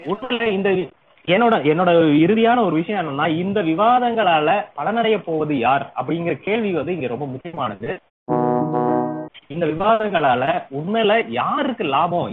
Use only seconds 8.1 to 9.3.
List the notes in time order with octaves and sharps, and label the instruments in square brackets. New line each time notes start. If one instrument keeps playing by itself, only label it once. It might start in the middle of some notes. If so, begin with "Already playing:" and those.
[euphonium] B2 [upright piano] D#3
[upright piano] D#3
[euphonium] B2
[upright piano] D#4